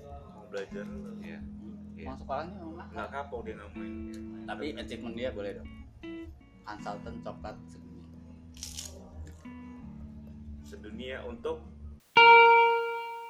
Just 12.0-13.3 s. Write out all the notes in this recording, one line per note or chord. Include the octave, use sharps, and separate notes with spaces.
A#4